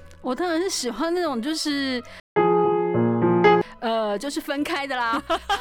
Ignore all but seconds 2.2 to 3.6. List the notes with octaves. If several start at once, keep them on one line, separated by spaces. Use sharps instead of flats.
F3 G#4
F3
A#2
F3
G#4